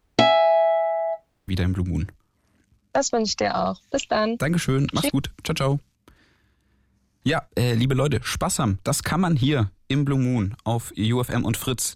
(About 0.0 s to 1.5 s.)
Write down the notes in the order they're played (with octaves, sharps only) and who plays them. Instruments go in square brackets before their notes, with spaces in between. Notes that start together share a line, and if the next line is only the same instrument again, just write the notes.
[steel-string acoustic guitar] E5 G#5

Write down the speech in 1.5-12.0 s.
wieder im Blue Moon. Das wünsche ich dir auch. Bis dann. Dankeschön. Mach's gut. Ciao, ciao. Ja, äh, liebe Leute, Spaß haben. Das kann man hier im Blue Moon auf UFM und Fritz,